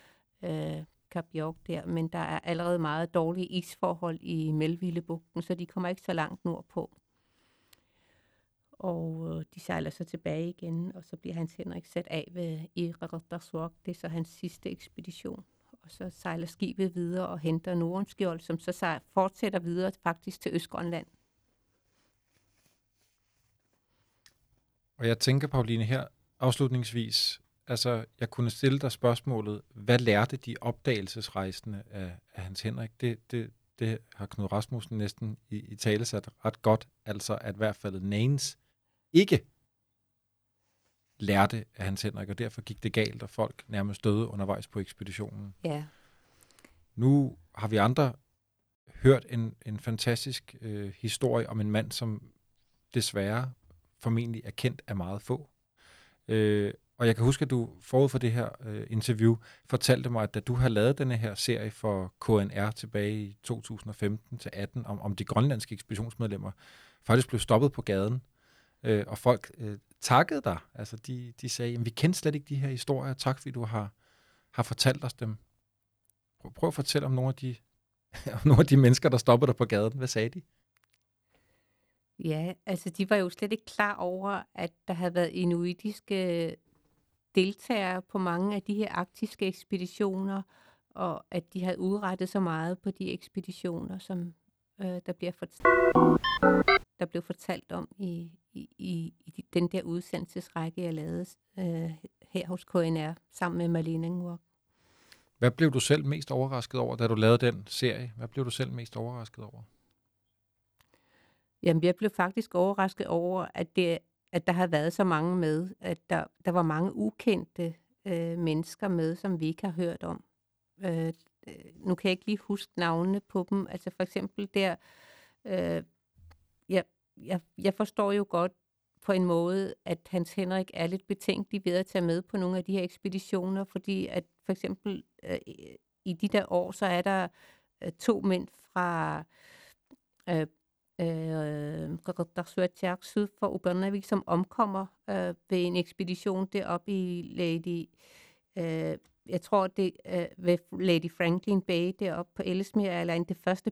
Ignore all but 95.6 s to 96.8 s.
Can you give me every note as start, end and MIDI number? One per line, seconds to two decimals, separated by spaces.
95.65 95.91 65
95.65 95.91 66
95.65 95.91 71
95.65 95.91 76
95.95 96.16 52
95.95 96.16 59
95.95 96.16 60
95.95 96.16 63
95.95 96.16 65
95.95 96.16 66
96.24 96.37 84
96.24 96.37 93
96.43 96.62 54
96.43 96.62 60
96.43 96.62 62
96.43 96.62 69
96.43 96.62 71
96.68 96.77 67
96.68 96.77 77
96.68 96.77 78
96.68 96.77 88
96.68 96.77 91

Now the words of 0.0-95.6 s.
øh, Kap York der. Men der er allerede meget dårlige isforhold i Melvillebugten, så de kommer ikke så langt nordpå. Og øh, de sejler så tilbage igen, og så bliver hans Henrik sat af ved Irardarswak. Det er så hans sidste ekspedition. Og så sejler skibet videre og henter Nordenskjold, som så sejler, fortsætter videre faktisk til Østgrønland. Og jeg tænker, Pauline, her afslutningsvis, altså jeg kunne stille dig spørgsmålet, hvad lærte de opdagelsesrejsende af, af Hans Henrik? Det, det, det har Knud Rasmussen næsten i, i tale sat ret godt, altså at i hvert fald Nanes ikke lærte af Hans Henrik, og derfor gik det galt, og folk nærmest døde undervejs på ekspeditionen. Ja. Nu har vi andre hørt en, en fantastisk øh, historie om en mand, som desværre formentlig er kendt af meget få. Øh, og jeg kan huske, at du forud for det her øh, interview fortalte mig, at da du har lavet denne her serie for KNR tilbage i 2015 til 18 om, om de grønlandske ekspeditionsmedlemmer, faktisk blev stoppet på gaden, øh, og folk øh, takkede dig. Altså de, de sagde, at vi kendte slet ikke de her historier, tak fordi du har, har fortalt os dem. Prøv, prøv at fortælle om nogle af de, om nogle af de mennesker, der stoppede dig på gaden. Hvad sagde de? Ja, altså de var jo slet ikke klar over, at der havde været inuitiske deltagere på mange af de her arktiske ekspeditioner, og at de havde udrettet så meget på de ekspeditioner, som øh, der, bliver for,